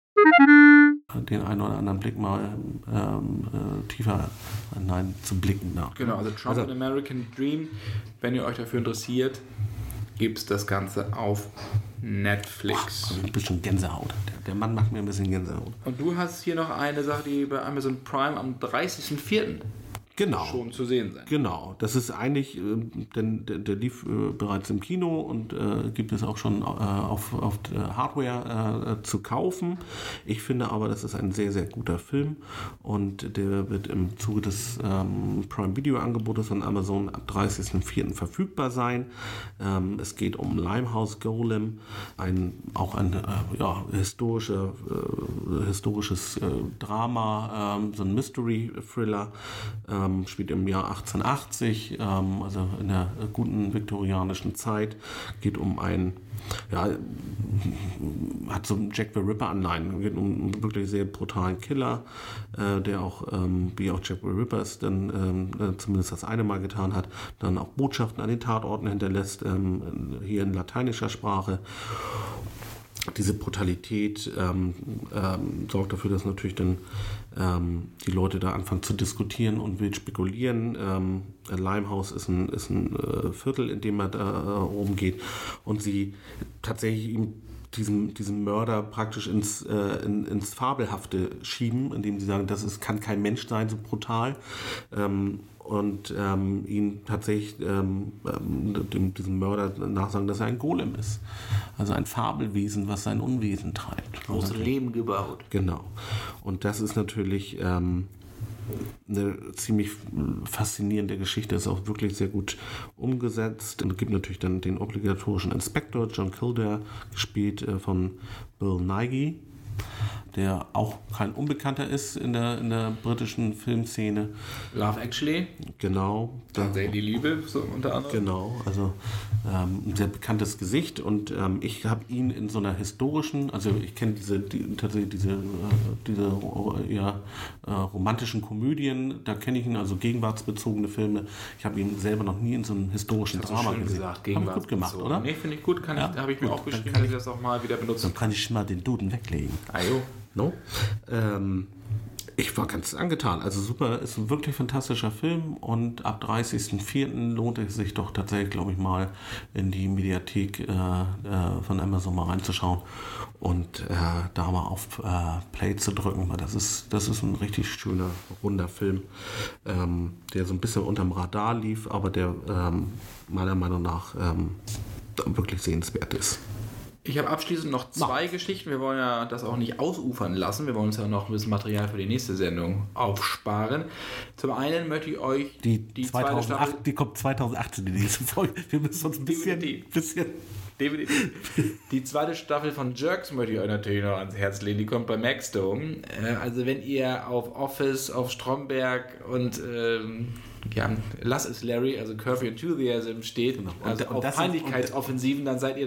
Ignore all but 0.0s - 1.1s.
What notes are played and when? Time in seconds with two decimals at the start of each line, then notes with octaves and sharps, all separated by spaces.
0.17 G#4
0.25 D#4
0.32 F5
0.39 C#4
0.47 D4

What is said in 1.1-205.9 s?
den einen oder anderen Blick mal ähm, äh, tiefer hinein zu blicken. nach. Genau, also Trump and American Dream, wenn ihr euch dafür interessiert, gibt es das Ganze auf Netflix. Ein bisschen Gänsehaut. Der, der Mann macht mir ein bisschen Gänsehaut. Und du hast hier noch eine Sache, die bei Amazon Prime am 30.04. Genau. schon zu sehen sein. Genau, das ist eigentlich, ähm, denn der, der lief äh, bereits im Kino und äh, gibt es auch schon äh, auf, auf Hardware äh, zu kaufen. Ich finde aber, das ist ein sehr, sehr guter Film und der wird im Zuge des ähm, Prime Video Angebotes von Amazon ab 30.04. verfügbar sein. Ähm, es geht um Limehouse Golem, ein, auch ein äh, ja, historischer, äh, historisches äh, Drama, ähm, so ein Mystery-Thriller. Ähm, spielt im Jahr 1880, ähm, also in der guten viktorianischen Zeit. Geht um ein, ja, hat so Jack the Ripper Anleihen. Geht um einen wirklich sehr brutalen Killer, äh, der auch, ähm, wie auch Jack the Ripper es dann ähm, äh, zumindest das eine Mal getan hat, dann auch Botschaften an den Tatorten hinterlässt, ähm, hier in lateinischer Sprache diese Brutalität ähm, ähm, sorgt dafür, dass natürlich dann ähm, die Leute da anfangen zu diskutieren und wild spekulieren. Ähm, Limehouse ist ein, ist ein äh, Viertel, in dem man da äh, rumgeht und sie tatsächlich ihm diesen, diesen Mörder praktisch ins, äh, in, ins Fabelhafte schieben, indem sie sagen, das ist, kann kein Mensch sein, so brutal. Ähm, und ähm, ihn tatsächlich ähm, ähm, dem, diesem Mörder nachsagen, dass er ein Golem ist. Also ein Fabelwesen, was sein Unwesen treibt. Aus Leben gebaut. Genau. Und das ist natürlich ähm, eine ziemlich faszinierende Geschichte, ist auch wirklich sehr gut umgesetzt. Es gibt natürlich dann den obligatorischen Inspektor John Kildare, gespielt äh, von Bill Nighy, der auch kein Unbekannter ist in der, in der britischen Filmszene. Love Actually, Genau. dann sehr die Liebe, so unter anderem. Genau, also ähm, ein sehr bekanntes Gesicht und ähm, ich habe ihn in so einer historischen, also ich kenne diese die, tatsächlich diese, äh, diese äh, ja, äh, romantischen Komödien, da kenne ich ihn, also gegenwartsbezogene Filme. Ich habe ihn selber noch nie in so einem historischen So Drama gesehen. gesagt, Hab ich gut gemacht, so. oder? Nee, finde ich gut, kann Ja? ich, habe ich mir auch geschrieben, kann dass ich das auch mal wieder benutzen Dann kann ich mal den Duden weglegen. Ajo. No? Ähm, ich war ganz angetan. Also super, ist ein wirklich fantastischer Film und ab 30.04. lohnt es sich doch tatsächlich, glaube ich, mal in die Mediathek äh, äh, von Amazon mal reinzuschauen und äh, da mal auf äh, Play zu drücken, weil das ist, das ist ein richtig schöner, runder Film, ähm, der so ein bisschen unterm Radar lief, aber der ähm, meiner Meinung nach ähm, wirklich sehenswert ist. Ich habe abschließend noch zwei Mach. Geschichten. Wir wollen ja das auch nicht ausufern lassen. Wir wollen uns ja noch ein bisschen Material für die nächste Sendung aufsparen. Zum einen möchte ich euch Die, zweite 2008, die kommt 2018 die nächste Folge. Wir müssen uns ein bisschen, bisschen Definitiv. Die zweite Staffel von Jerks möchte ich euch natürlich noch ans Herz legen. Die kommt bei Maxdome. Äh, also wenn ihr auf Office, auf Stromberg und ähm, ja, Lass es Larry, also Curvy Enthusiasm steht, Und- also und auf Peinlichkeitsoffensiven, dann seid ihr